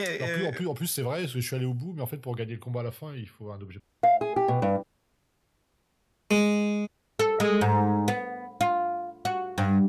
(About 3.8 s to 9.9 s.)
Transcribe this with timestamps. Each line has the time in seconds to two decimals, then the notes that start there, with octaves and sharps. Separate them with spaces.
4.03 F5
4.21 G#4
4.36 G4
4.48 B2
4.62 G2
6.31 G#3
7.19 A4
7.40 G#3
7.61 G#2
8.08 B3
8.61 F4
9.25 F#4
9.58 G2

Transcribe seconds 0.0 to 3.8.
En plus, euh, en plus, en plus, c'est vrai, parce que je suis allé au bout, mais en fait, pour gagner le combat à la fin, il faut un objet